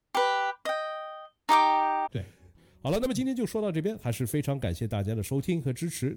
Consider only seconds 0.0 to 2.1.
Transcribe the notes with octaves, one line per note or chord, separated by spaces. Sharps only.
G4 B4
D#5 G5
D#4 G4 G5 D6